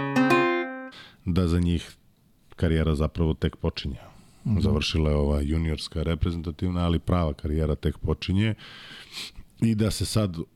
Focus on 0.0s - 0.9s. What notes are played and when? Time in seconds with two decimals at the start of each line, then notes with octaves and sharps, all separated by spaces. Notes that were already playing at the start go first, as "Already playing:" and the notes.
Already playing: C#3
0.16 C4
0.30 F4